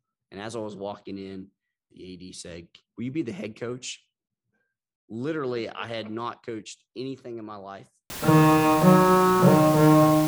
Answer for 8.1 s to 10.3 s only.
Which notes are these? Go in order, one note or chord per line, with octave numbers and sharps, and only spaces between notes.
D#3
F#3
D#3
D#3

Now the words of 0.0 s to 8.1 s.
And as I was walking in, the AD said, "Will you be the head coach?" Literally, I had not coached anything in my life,